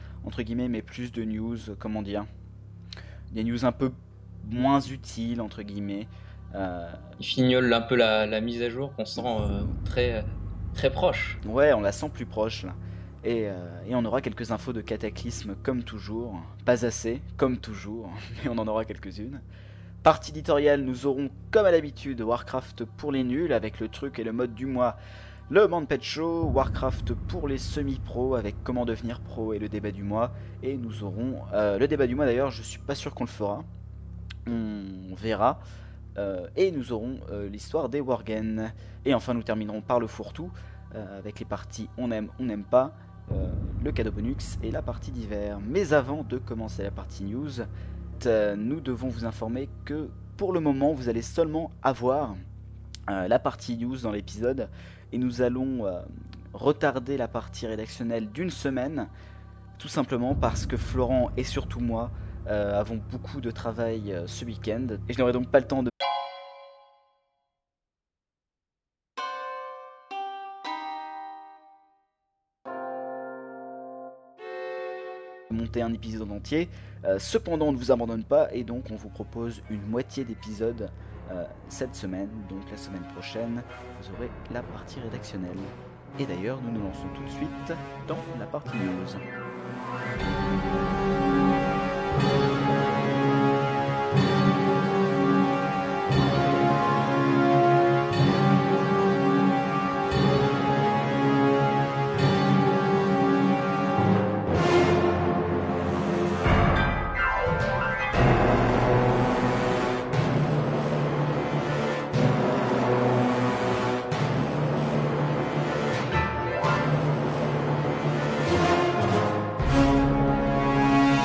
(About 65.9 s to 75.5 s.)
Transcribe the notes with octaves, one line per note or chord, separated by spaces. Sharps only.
C#5 F5 F#5 G#5 B5 C6
C5 D5 F#5
G4
D#4 G4 G5 B5
C3 F4 A#4
F#4 A4 C5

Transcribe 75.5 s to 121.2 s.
monter un épisode entier. Cependant, on ne vous abandonne pas et donc on vous propose une moitié d'épisode cette semaine. Donc la semaine prochaine, vous aurez la partie rédactionnelle. Et d'ailleurs, nous nous lançons tout de suite dans la partie news.